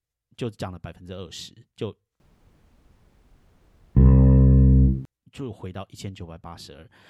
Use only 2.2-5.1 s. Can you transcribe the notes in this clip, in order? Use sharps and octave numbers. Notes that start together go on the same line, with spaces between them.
C2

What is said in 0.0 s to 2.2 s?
就降了百分之二十就。